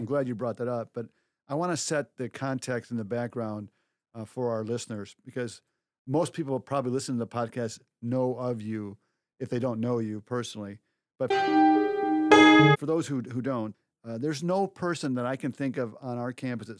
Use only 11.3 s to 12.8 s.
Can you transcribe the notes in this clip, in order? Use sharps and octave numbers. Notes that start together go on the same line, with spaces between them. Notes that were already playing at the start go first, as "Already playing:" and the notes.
Already playing: G4
D#4
G#4
D#4
D#4 G#4
D3